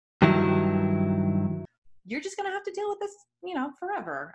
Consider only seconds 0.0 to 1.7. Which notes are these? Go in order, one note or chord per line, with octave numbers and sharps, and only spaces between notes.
G2 D#3 F#3 E4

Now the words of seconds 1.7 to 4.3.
you're just going to have to deal with this, you know, forever.